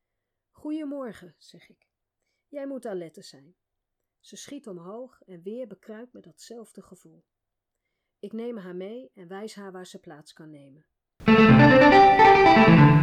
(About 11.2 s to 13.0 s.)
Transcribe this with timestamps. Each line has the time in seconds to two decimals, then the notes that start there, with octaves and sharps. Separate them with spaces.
11.28 A3
11.38 A3
11.49 C3
11.59 D4
11.71 C4
11.81 D4
11.92 G4
12.19 A4
12.25 G4
12.35 G4
12.46 E4
12.56 A3
12.68 E3
12.78 D3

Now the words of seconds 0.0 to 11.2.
Goedemorgen, zeg ik. Jij moet Alette zijn. Ze schiet omhoog en weer bekruipt me datzelfde gevoel. Ik neem haar mee en wijs haar waar ze plaats kan nemen.